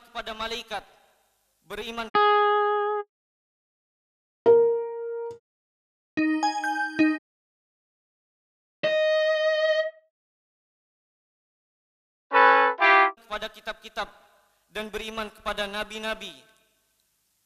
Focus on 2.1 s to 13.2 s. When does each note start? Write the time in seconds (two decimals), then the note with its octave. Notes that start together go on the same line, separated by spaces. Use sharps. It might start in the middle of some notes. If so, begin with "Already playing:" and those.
2.15 G#4
4.46 A#4
6.17 D#4
6.43 G#5
6.64 G6
6.99 D#4
8.84 D#5
12.32 C#4 A4 B4
12.79 E4 F4 G4